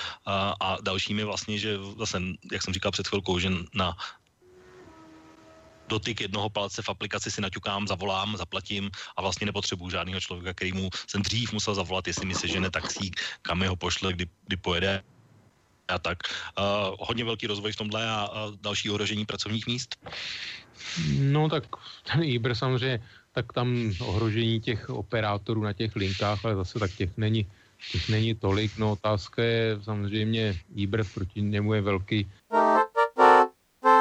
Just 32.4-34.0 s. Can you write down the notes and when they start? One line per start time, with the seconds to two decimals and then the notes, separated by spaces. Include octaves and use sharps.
32.52 A3 D#4 G4 A#4
32.75 A4 C5
32.96 A#4 D5
33.18 C4 F#4 A4 A#4 D5
33.84 C4 A4 C5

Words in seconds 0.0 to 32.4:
a, a dalšími vlastně, že zase, jak jsem říkal před chvilkou, že na dotyk jednoho palce v aplikaci si naťukám, zavolám, zaplatím a vlastně nepotřebuju žádného člověka, který mu jsem dřív musel zavolat, jestli mi se žene taxík, kam ho pošle, kdy, kdy pojede a tak. Uh, hodně velký rozvoj v tomhle a, a další ohrožení pracovních míst? No tak ten Uber samozřejmě, tak tam ohrožení těch operátorů na těch linkách, ale zase tak těch není, těch není tolik. No otázka je samozřejmě Uber, proti němu je velký